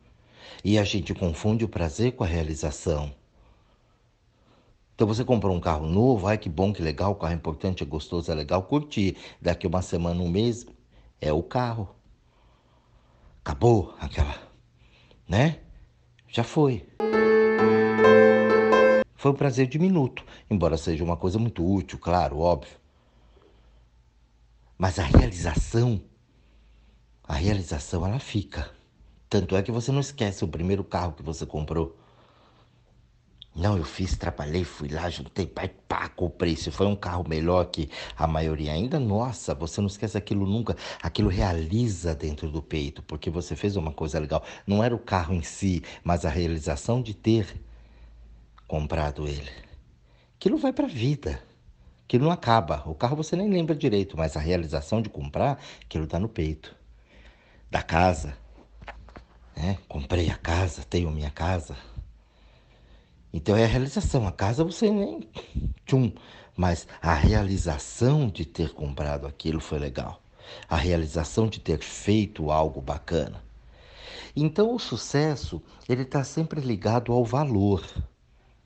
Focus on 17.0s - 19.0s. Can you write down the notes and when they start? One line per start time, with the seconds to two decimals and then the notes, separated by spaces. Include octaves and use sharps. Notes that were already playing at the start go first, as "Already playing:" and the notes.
Already playing: A3 G#4
17.13 A3 A4
17.58 A2 A4
17.98 A4
18.04 A2 C5
18.49 A3 A4
18.72 C5